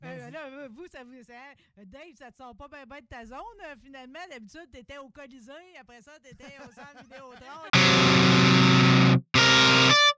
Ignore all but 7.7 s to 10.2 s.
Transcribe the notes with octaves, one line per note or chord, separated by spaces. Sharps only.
C3 F#3
C3 A#4
D5